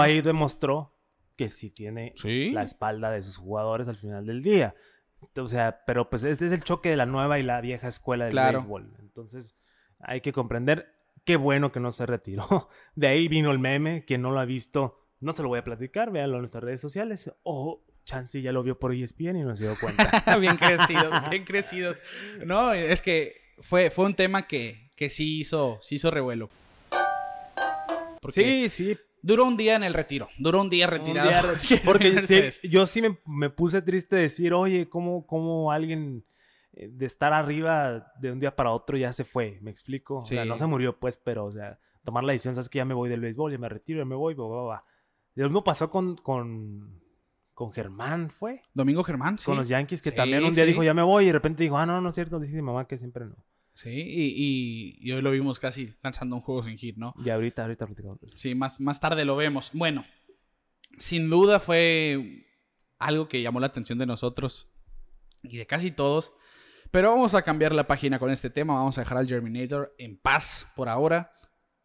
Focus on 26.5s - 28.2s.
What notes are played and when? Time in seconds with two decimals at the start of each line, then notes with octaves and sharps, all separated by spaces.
26.92 D5 F#5 G5
27.57 D#4 G5
27.89 E4